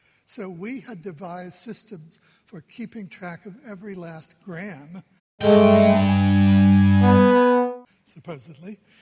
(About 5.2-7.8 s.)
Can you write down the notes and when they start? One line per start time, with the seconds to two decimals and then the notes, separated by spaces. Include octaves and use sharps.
5.41 G2 G#3 A3 G5
6.08 G#5
7.02 B3